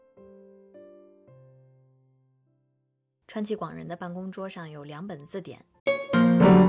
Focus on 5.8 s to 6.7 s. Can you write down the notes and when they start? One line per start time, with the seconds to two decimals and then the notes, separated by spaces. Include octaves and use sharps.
5.87 C#5
6.13 F3 A#3 C5
6.40 D3 F#3 G3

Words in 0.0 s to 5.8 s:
川崎广人的办公桌上有两本字典，